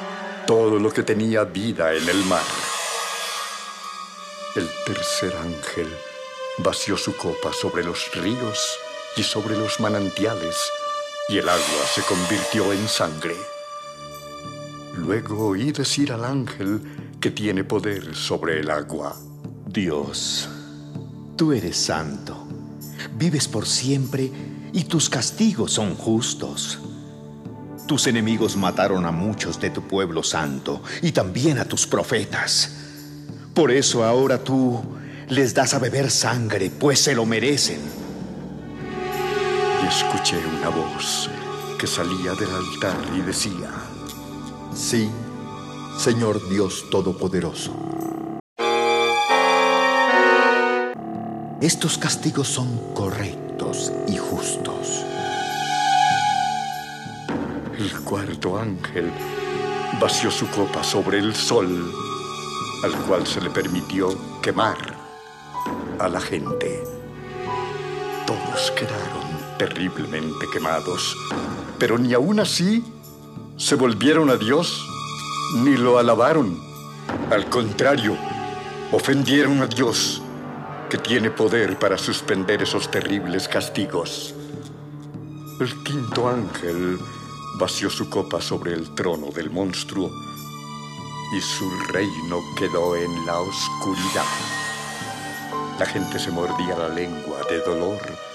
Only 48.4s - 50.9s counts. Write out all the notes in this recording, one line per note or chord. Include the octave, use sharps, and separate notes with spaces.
A#2 D#3 G4 G#5 D6
F#3 C4 A4 C#5 D#5 A#5 G6
B3 F#4 A#4 D#5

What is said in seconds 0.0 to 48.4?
todo lo que tenía vida en el mar. El tercer ángel vació su copa sobre los ríos y sobre los manantiales, y el agua se convirtió en sangre. Luego oí decir al ángel que tiene poder sobre el agua. Dios, tú eres santo, vives por siempre y tus castigos son justos. Tus enemigos mataron a muchos de tu pueblo santo y también a tus profetas. Por eso ahora tú les das a beber sangre, pues se lo merecen. Y escuché una voz que salía del altar y decía, Sí, Señor Dios Todopoderoso,